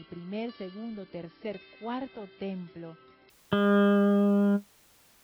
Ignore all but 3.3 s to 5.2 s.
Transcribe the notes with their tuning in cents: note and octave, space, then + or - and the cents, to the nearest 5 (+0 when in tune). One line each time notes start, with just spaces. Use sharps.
G#3 -45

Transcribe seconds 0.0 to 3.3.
primer, segundo, tercer, cuarto templo.